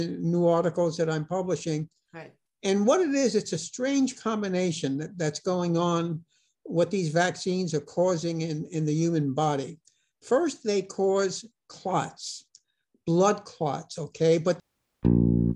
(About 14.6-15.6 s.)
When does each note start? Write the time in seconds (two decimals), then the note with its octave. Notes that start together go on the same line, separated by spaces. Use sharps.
15.05 A#1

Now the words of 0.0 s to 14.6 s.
and new articles that I'm publishing. Right. And what it is, it's a strange combination that, that's going on, what these vaccines are causing in, in the human body. First, they cause clots blood clots, okay? But